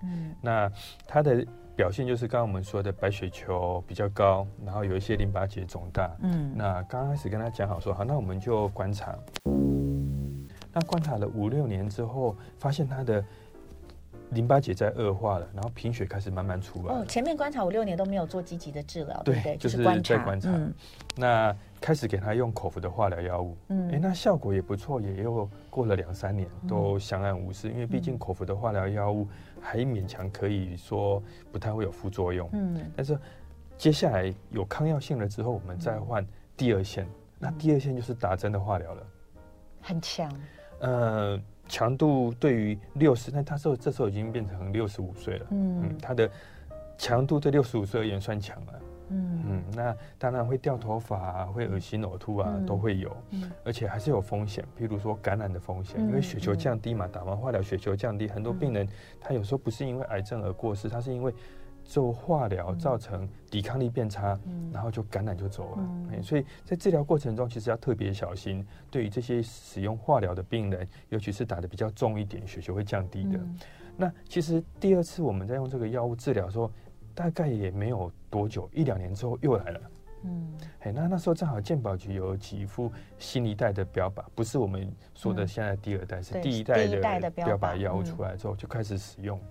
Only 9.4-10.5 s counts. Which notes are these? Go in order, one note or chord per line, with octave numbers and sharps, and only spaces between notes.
C#2